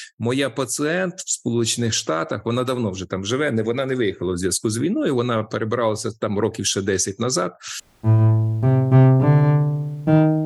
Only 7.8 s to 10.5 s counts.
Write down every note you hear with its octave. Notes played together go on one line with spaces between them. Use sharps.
A2
C3
C3
D3
D#3